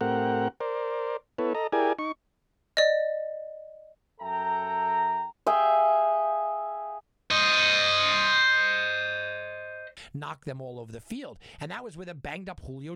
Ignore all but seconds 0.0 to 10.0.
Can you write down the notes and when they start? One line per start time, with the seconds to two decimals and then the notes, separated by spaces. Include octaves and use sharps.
0.01 A2 C4 G4 A#4 F#5
0.60 A#4 C5 D5
1.38 B3 E4 A4 B4 C#5
1.55 A4 D#5 A#5
1.72 E4 G4 G#4 A#4 D5 G#5
1.99 D#4 C#6
2.77 D5 D#5
4.21 F#2 A4 E5 G5 A#5
5.46 G#4 E5 F5 G5
7.31 C5 D#5